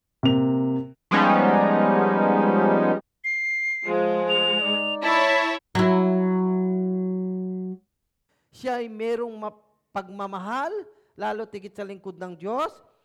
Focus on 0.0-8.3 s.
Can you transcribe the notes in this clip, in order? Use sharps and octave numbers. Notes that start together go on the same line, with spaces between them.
C3 A#3 F7
F3 G3 G#3 B3 C#4 D#4
C7
F3 G#3 F4
F7
D#4 D5
E4 C#5 A5
F#3 E4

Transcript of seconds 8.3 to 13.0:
siya ay merong pagmamahal, lalo tigit sa lingkod ng Diyos,